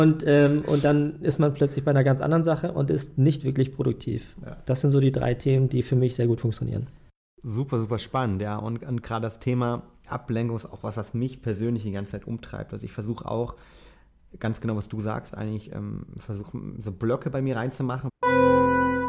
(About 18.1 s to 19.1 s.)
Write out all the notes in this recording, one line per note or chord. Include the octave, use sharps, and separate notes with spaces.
F1 C4 B4